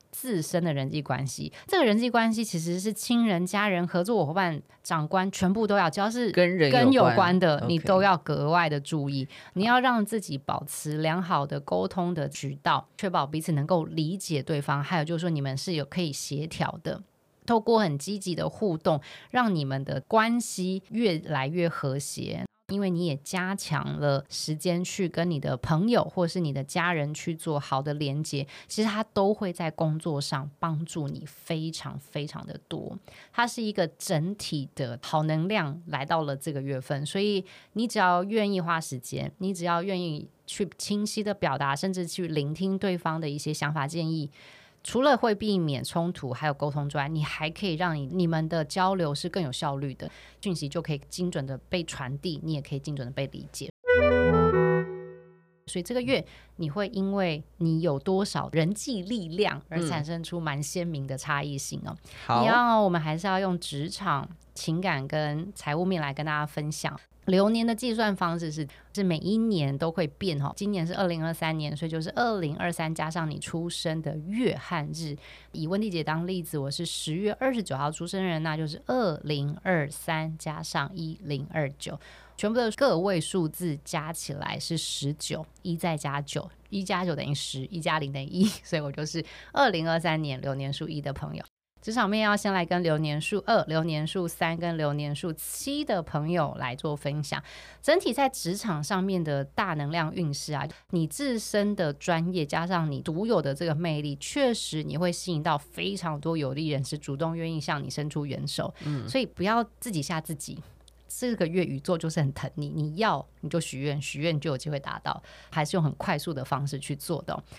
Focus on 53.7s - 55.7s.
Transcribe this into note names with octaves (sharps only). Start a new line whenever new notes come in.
E2 B4
D5
B4
E3
A4
E3 F#4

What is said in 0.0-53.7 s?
自身的人际关系，这个人际关系其实是亲人、家人、合作伙伴、长官，全部都要，只要是跟人跟有关的，你都要格外的注意。你要让自己保持良好的沟通的渠道，确保彼此能够理解对方。还有就是说，你们是有可以协调的，透过很积极的互动，让你们的关系越来越和谐。因为你也加强了时间去跟你的朋友或是你的家人去做好的连接，其实他都会在工作上帮助你非常非常的多。它是一个整体的好能量来到了这个月份，所以你只要愿意花时间，你只要愿意去清晰的表达，甚至去聆听对方的一些想法建议。除了会避免冲突，还有沟通之外，你还可以让你你们的交流是更有效率的，讯息就可以精准的被传递，你也可以精准的被理解。